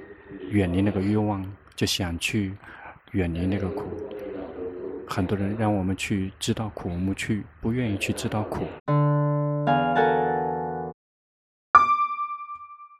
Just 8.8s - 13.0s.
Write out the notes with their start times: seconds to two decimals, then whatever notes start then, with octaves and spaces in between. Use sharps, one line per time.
8.88 D3
9.67 E2 F5 G#5
9.95 F#4 A4 A#4 F#5 G#5 A5
11.75 D6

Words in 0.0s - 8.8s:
远离那个欲望，就想去远离那个苦。很多人让我们去知道苦，我们去不愿意去知道苦，